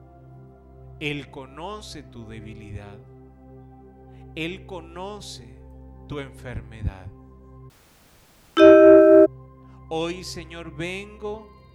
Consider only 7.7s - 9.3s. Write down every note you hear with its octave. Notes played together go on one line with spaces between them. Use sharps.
E4 G4 D#5